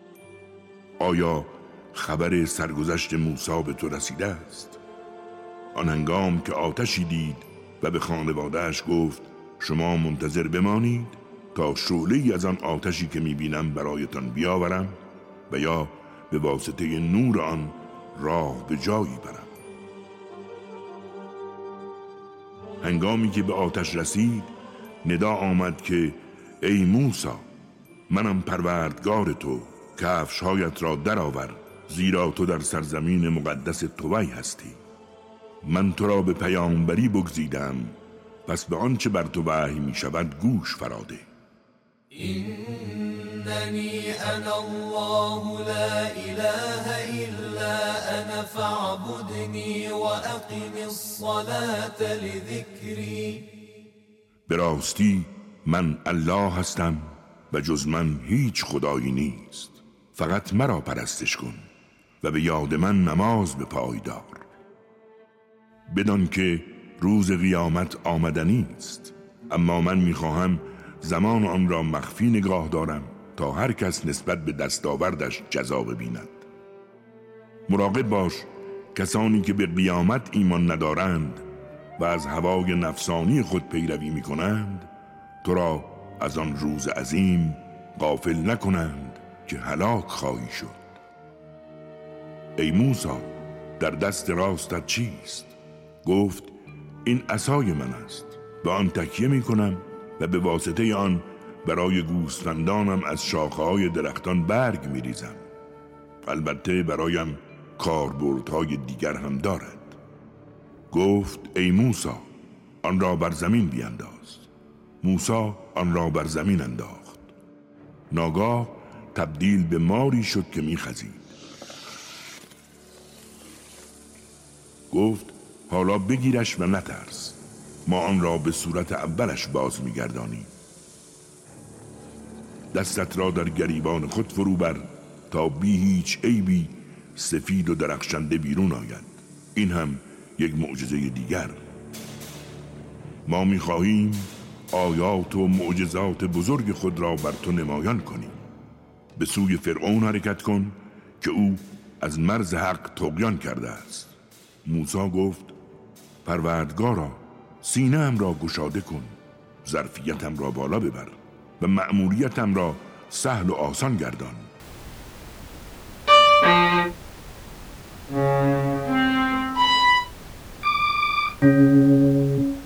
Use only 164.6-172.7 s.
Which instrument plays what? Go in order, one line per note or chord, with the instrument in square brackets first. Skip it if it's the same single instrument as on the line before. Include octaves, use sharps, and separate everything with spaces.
[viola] D5
F3
[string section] C#3
C4
B5
[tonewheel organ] D6
[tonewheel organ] C#3 [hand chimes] C#4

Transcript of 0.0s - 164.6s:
آیا خبر سرگذشت موسی به تو رسیده است. آن هنگام که آتشی دید و به خانوادهش گفت شما منتظر بمانید تا شعله از آن آتشی که می‌بینم برایتان بیاورم و یا به واسطه نور آن راه به جایی برم. هنگامی که به آتش رسید ندا آمد که ای موسا منم پروردگار تو کفشهایت را درآور زیرا تو در سرزمین مقدس توی هستی. من تو را به پیامبری بگزیدم پس به آنچه بر تو وحی می شود گوش فراده. إنني أنا الله لا إله إلا أنا فاعبدني وأقم الصلاة لذكري براستی من الله هستم و جز من هیچ خدایی نیست. فقط مرا پرستش کن. و به یاد من نماز به پایدار بدان که روز قیامت آمدنی است. اما من می‌خواهم زمان آن را مخفی نگاه دارم تا هر کس نسبت به دستاوردش جزا ببیند. مراقب باش کسانی که به قیامت ایمان ندارند و از هوای نفسانی خود پیروی می کنند تو را از آن روز عظیم غافل نکنند که هلاک خواهی شد. ای موسا در دست راستت چیست؟ گفت این عصای من است به آن تکیه می کنم و به واسطه آن برای گوسفندانم از شاخه های درختان برگ می ریزم. البته برایم کاربردهای دیگر هم دارد گفت ای موسا آن را بر زمین بیانداز موسا آن را بر زمین انداخت ناگاه تبدیل به ماری شد که میخزید گفت حالا بگیرش و نترس. ما آن را به صورت اولش باز میگردانیم. دستت را در گریبان خود فرو بر تا بی هیچ عیبی سفید و درخشنده بیرون آید. این هم یک معجزه دیگر. ما می‌خواهیم آیات و معجزات بزرگ خود را بر تو نمایان کنیم. به سوی فرعون حرکت کن که او از مرز حق تقیان کرده است. موسی گفت پروردگارا سینه هم را گشاده کن ظرفیتم را بالا ببر و مأموریتم را سهل و آسان گردان